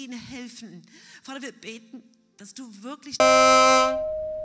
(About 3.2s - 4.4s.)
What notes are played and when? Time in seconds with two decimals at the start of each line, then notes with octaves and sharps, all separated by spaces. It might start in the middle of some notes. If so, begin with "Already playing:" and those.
Already playing: C4 D#5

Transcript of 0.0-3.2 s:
ihnen helfen. Vater, wir beten, dass du wirklich